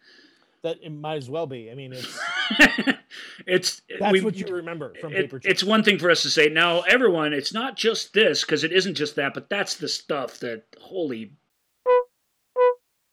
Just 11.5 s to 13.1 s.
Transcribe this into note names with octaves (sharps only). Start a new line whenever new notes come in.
B4
B4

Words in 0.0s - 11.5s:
that it might as well be. I mean it's it's that's we- what you remember from it- paper it's one thing for us to say now everyone it's not just this because it isn't just that but that's the stuff that holy